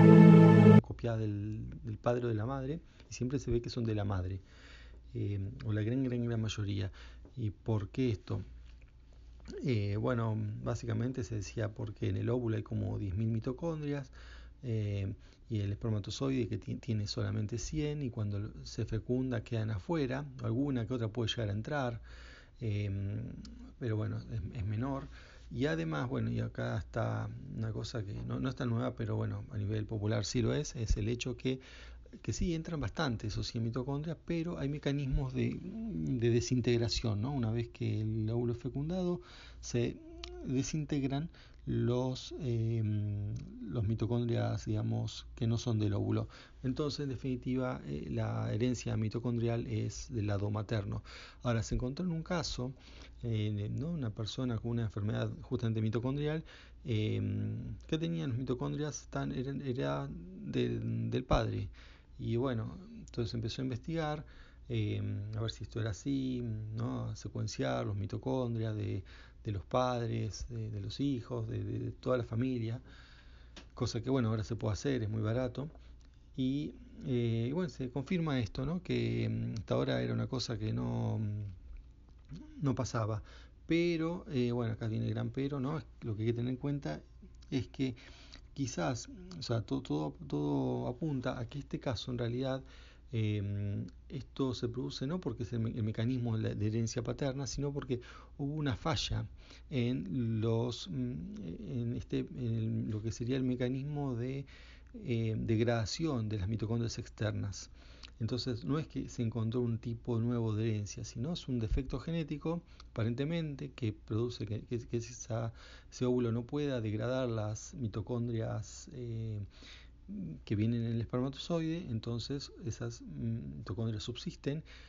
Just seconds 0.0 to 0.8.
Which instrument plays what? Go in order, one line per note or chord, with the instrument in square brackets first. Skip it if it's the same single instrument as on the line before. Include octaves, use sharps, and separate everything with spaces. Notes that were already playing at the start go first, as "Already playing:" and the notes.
Already playing: [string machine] A2 E3 G#3 A4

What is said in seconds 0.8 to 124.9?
copiadas del, padre o de la madre, y siempre se ve que son de la madre, eh, o la gran, gran, gran mayoría. ¿Y por qué esto? Eh, bueno, básicamente se decía porque en el óvulo hay como 10.000 mitocondrias, y el espermatozoide que tiene solamente 100 y cuando se fecunda quedan afuera, alguna que otra puede llegar a entrar, pero bueno, es menor. Y además, bueno, y acá está una cosa que no, no es tan nueva, pero bueno, a nivel popular sí lo es, es el hecho que, que sí entran bastante esos 100 mitocondrias, pero hay mecanismos de, de desintegración, ¿no? Una vez que el óvulo es fecundado, se desintegran los, em, los mitocondrias, digamos, que no son del óvulo. Entonces, en definitiva, eh, la herencia mitocondrial es del lado materno. Ahora, se encontró en un caso, eh, ¿no? una persona con una enfermedad justamente mitocondrial, em, que tenía los mitocondrias, tan, era, del padre. Y bueno, entonces empezó a investigar. Em, a ver si esto era así, ¿no? secuenciar los mitocondrias de, de los padres, de, los hijos, de, toda la familia, cosa que bueno, ahora se puede hacer, es muy barato. Y, eh, bueno, se confirma esto, ¿no? que mm, hasta ahora era una cosa que no, mm, no pasaba. Pero, eh, bueno, acá viene el gran pero, ¿no? Lo que hay que tener en cuenta es que quizás, o sea, todo, todo, todo apunta a que este caso en realidad Em, esto se produce no porque es el, mecanismo de, herencia paterna, sino porque hubo una falla en, los, mm, en, este, en lo que sería el mecanismo de eh, degradación de las mitocondrias externas. Entonces no es que se encontró un tipo nuevo de herencia, sino es un defecto genético, aparentemente, que produce que, ese óvulo no pueda degradar las mitocondrias eh, que vienen en el espermatozoide, entonces esas mm, mitocondrias subsisten.